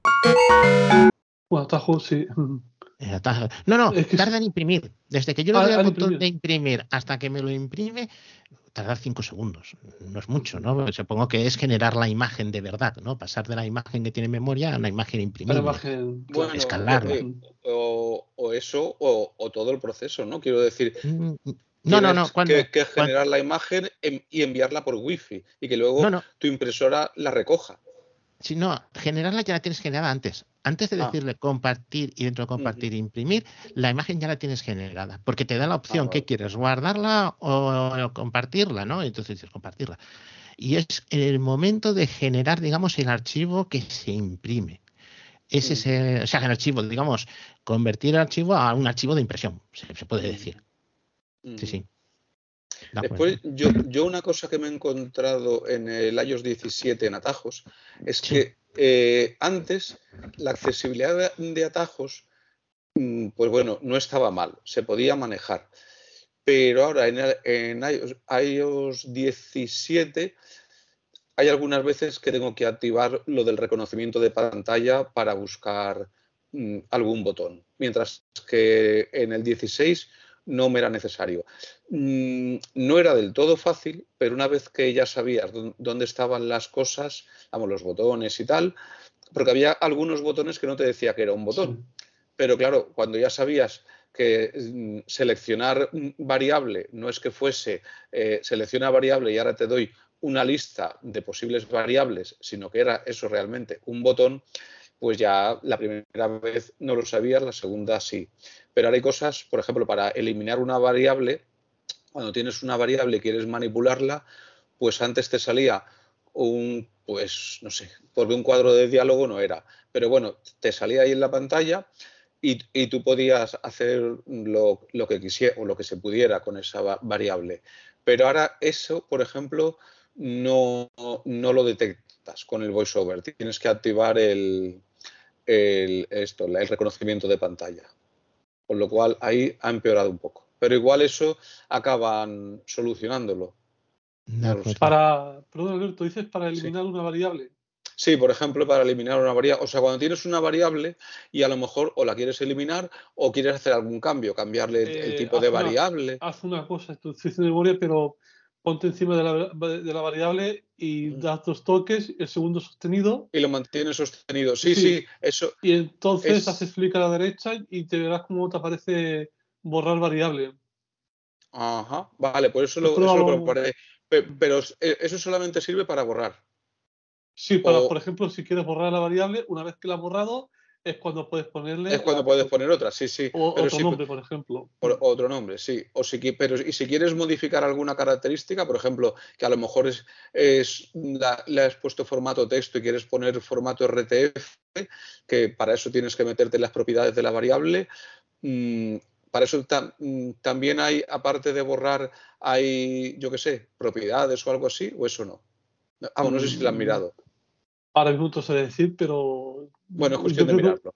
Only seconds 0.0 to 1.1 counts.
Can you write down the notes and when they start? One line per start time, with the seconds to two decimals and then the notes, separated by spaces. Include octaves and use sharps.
0.05 C#6 F6
0.23 E3 A#3 A#4 B4
0.36 A5 A#5 C#7
0.49 D2 A#5 C#6 F#6
0.63 C#3 G3 C7
0.90 A3 F#4 G#5